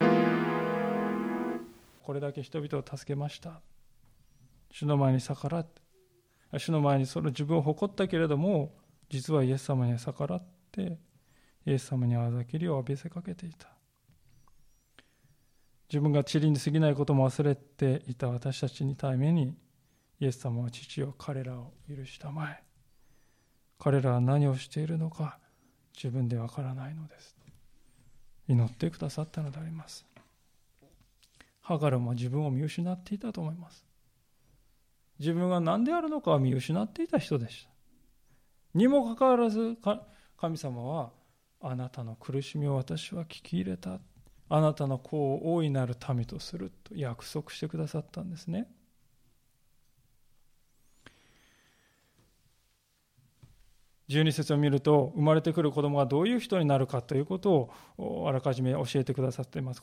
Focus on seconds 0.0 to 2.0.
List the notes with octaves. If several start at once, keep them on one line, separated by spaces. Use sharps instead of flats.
E3 G#3 A#3 B3 F4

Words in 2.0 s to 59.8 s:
これだけ人々を助けました。主の前に逆らって、主の前にその自分を誇ったけれども、実はイエス様に逆らって、イエス様にあざきりを浴びせかけていた。自分が塵に過ぎないことも忘れていた私たちにために、イエス様は父を彼らを許したまえ。彼らは何をしているのか自分でわからないのです。祈ってくださったのであります。ハガルも自分を見失っていたと思います。自分が何であるのかを見失っていた人でした。にもかかわらず、神様は、あなたの苦しみを私は聞き入れた。あなたの子を大いなる民とすると約束してくださったんですね。12節を見ると、生まれてくる子供がどういう人になるかということをあらかじめ教えてくださっています。